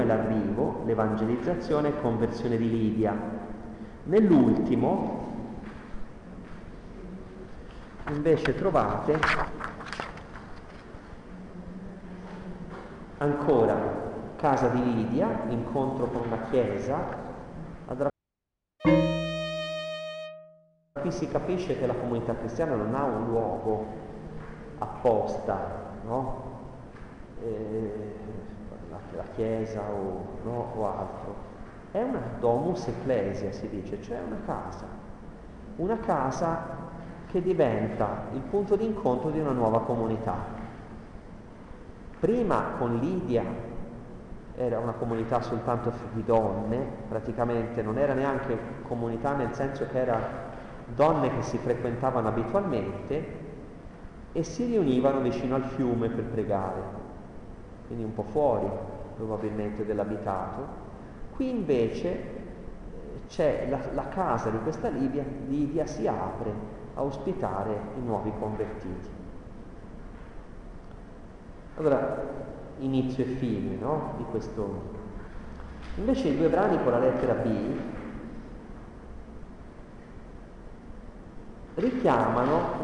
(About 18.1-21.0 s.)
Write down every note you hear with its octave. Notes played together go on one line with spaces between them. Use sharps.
B1 E3 D#4 E4 C#5 D#5 A#5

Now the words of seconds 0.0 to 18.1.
l'arrivo, l'evangelizzazione e conversione di Lidia. Nell'ultimo invece trovate ancora casa di Lidia, incontro con una chiesa. Allora